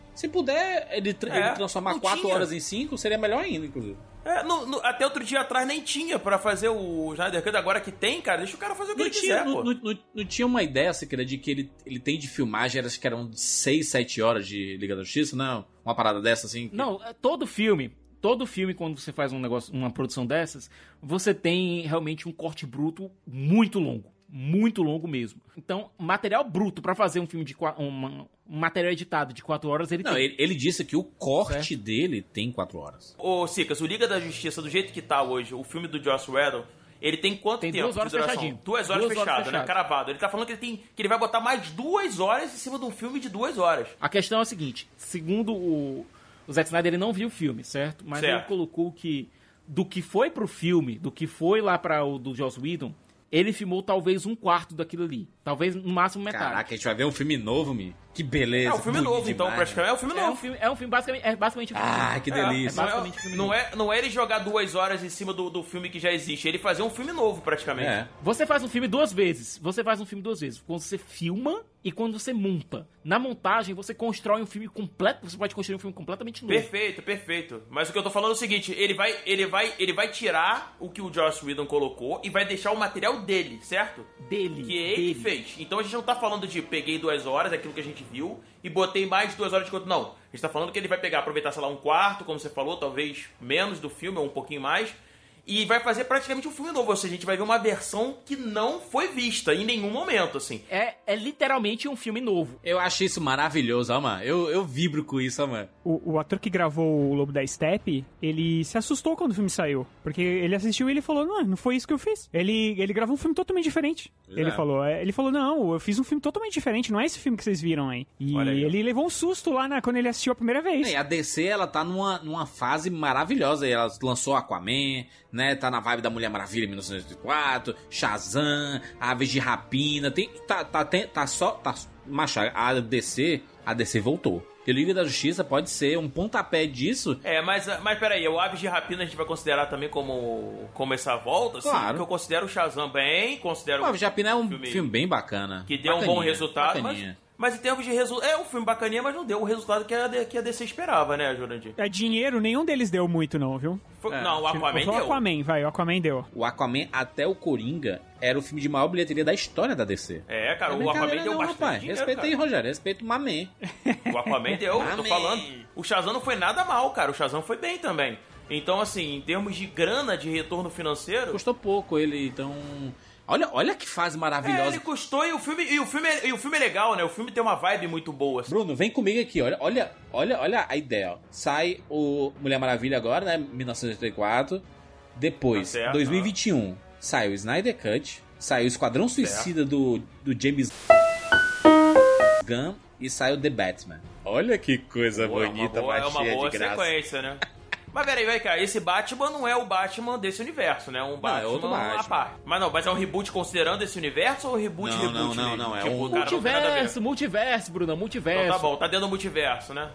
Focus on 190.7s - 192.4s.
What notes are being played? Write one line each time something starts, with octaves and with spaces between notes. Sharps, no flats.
E5
F#6
D#4
C5
D#5